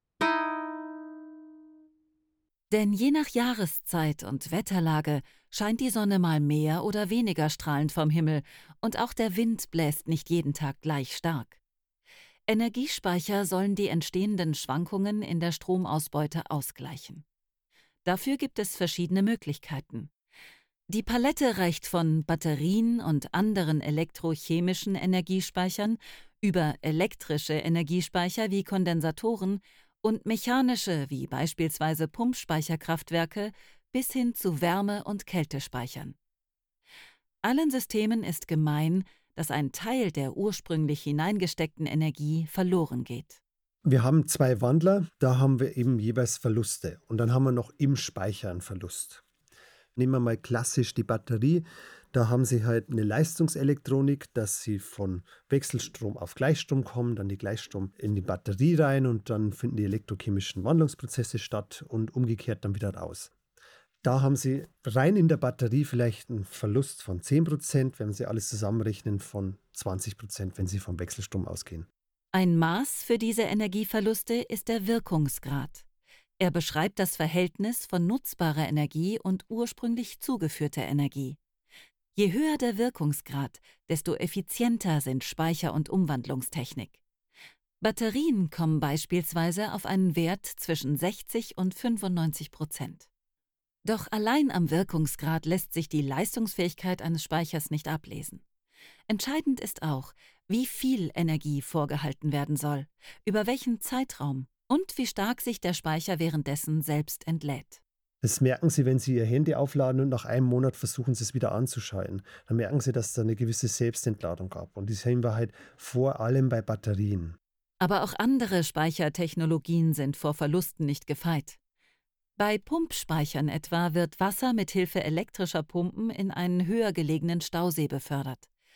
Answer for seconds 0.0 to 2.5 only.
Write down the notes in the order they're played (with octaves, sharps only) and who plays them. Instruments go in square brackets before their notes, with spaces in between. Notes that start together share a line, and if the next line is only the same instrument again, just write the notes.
[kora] D#4 E4 D#5